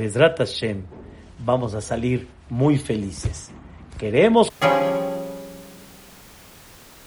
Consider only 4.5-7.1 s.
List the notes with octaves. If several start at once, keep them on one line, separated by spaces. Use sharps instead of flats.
F3 G3 C#4 G#4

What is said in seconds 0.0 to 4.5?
Bezrat Hashem, vamos a salir muy felices. Queremos